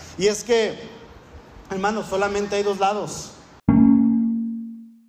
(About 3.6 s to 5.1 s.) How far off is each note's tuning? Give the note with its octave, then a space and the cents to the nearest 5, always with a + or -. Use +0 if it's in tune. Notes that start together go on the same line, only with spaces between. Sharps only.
A#3 -35 C#4 +0